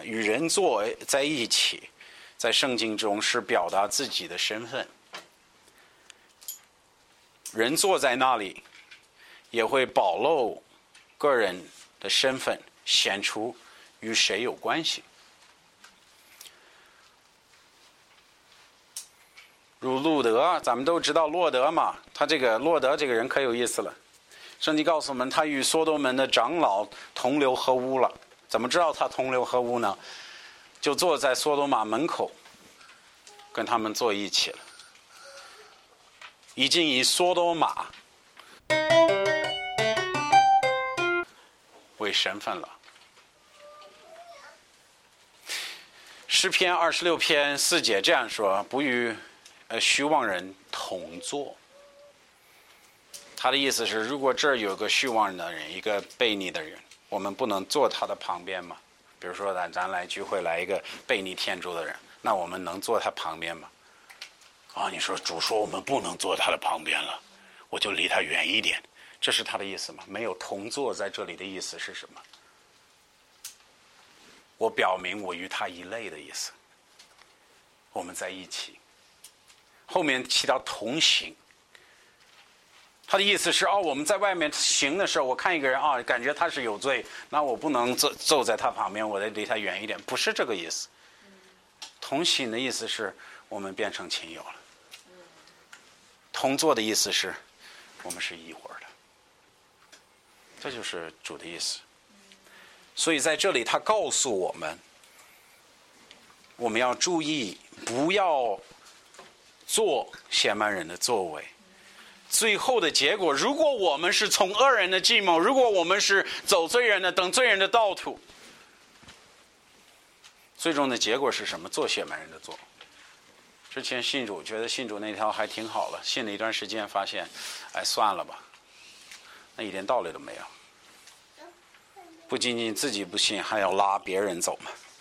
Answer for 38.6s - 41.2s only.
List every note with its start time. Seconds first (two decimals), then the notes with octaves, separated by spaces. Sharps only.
38.70 D#4
38.90 E4
39.08 G3
39.26 D#4
39.44 F#5
39.78 A3
39.97 F#4
40.14 D4
40.32 G5
40.63 C5
40.98 F4